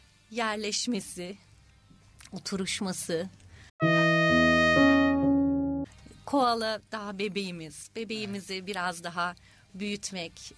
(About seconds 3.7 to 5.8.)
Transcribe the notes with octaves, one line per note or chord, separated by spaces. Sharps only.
E3 D#5
E2
C#4
C#4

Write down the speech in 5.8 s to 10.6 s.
koala daha bebeğimiz, bebeğimizi biraz daha büyütmek